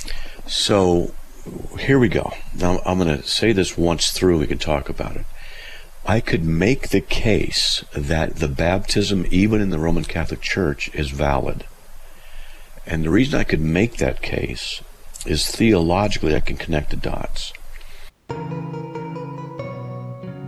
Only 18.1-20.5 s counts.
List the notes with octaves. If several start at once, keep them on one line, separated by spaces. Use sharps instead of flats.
C#3 E3 A#4
B4
A#4
C#3 E3 A#4
B4
B4
B2 F#3 C#5
C#3 F#3